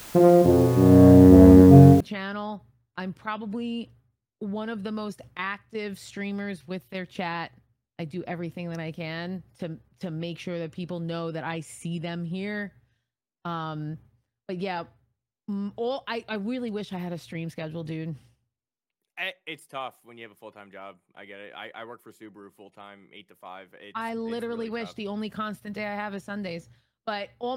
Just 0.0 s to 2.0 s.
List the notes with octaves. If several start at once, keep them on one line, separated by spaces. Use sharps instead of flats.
F3
F2 B2
F#2
D2
C#3